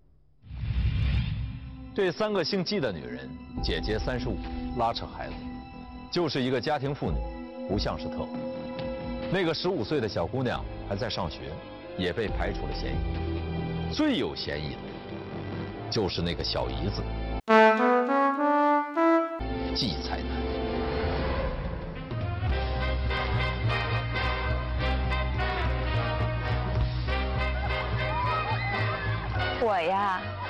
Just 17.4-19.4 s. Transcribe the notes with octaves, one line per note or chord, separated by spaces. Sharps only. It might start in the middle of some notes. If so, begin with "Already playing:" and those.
A3
B3
C#4
D4
E4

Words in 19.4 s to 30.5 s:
季才男。我呀，